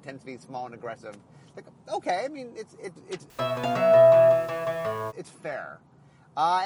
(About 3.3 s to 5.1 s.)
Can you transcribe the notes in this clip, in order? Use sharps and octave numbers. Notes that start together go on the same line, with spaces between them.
B2 E5
B3
F5
F#3 E5
B2
E3
E3
E3
E3
A2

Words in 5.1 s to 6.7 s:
it's fair. Uh,